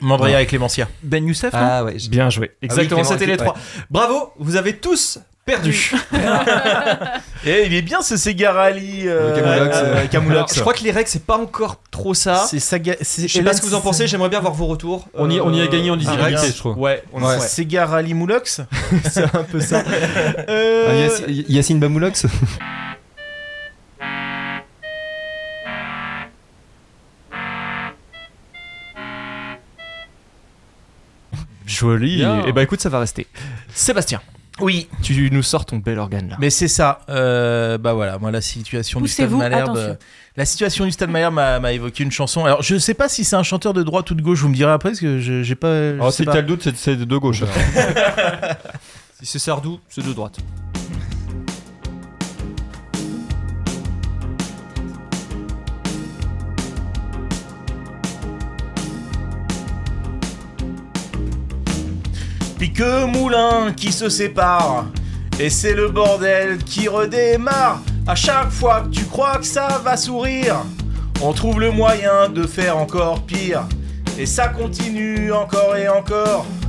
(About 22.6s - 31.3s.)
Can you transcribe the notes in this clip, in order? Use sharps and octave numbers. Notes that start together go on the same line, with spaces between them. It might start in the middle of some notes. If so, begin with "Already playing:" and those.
Already playing: C#3 F3 A3 C4
D5
C#3 F#3 A#3 C#4
D#5
D#2 D3 G3 A#3
G2 D3 F#3 A#3
E5
F5
B2 G#3 C#4
E5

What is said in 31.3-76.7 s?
Joli. Bien. Et bah écoute, ça va rester. Sébastien, Oui, tu nous sors ton bel organe là. mais c'est ça. Euh, bah voilà, moi la situation du Stade Poussez-vous, Malherbe. attention. euh, La situation du Stade Malherbe m'a évoqué une chanson. Alors je sais pas si c'est un chanteur de droite ou de gauche. Vous me direz après parce que je- j'ai pas. je Alors, sais si t'as le doute, c'est, de gauche. Si c'est Sardou, c'est de droite. Pique moulin qui se sépare. Et c'est le bordel qui redémarre. À chaque fois que tu crois que ça va sourire, on trouve le moyen de faire encore pire. Et ça continue encore et encore.